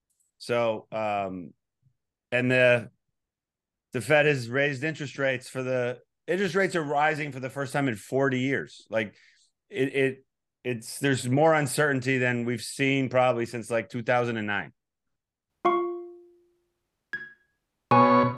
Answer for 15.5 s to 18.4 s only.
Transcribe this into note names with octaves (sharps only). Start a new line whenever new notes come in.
F4 F5 C#6
G#6
B2 B4 C#5 G#5 C#6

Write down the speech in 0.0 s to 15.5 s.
So, um, and the the Fed has raised interest rates for the interest rates are rising for the first time in 40 years. Like it it it's there's more uncertainty than we've seen probably since like 2009.